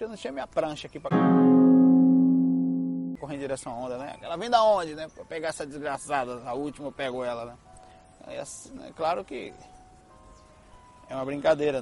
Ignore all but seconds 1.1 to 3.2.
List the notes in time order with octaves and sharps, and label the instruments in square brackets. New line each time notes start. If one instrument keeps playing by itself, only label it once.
[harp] F3 F#3 G#3 C4 D#4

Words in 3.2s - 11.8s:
correr em direção à onda, né? Ela vem da onde, né? Para pegar essa desgraçada, a última eu pego ela, né? É, assim, é claro que é uma brincadeira,